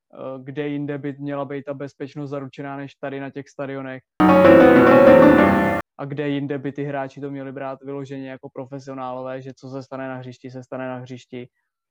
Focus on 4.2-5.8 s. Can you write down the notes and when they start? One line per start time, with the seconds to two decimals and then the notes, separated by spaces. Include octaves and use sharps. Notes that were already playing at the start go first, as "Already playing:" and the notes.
Already playing: F#2 D#4
4.29 C#4
4.44 E3 C4
4.60 B3
4.76 B2
4.87 C4
4.91 C#4
5.07 E2 C4
5.22 D4
5.38 G2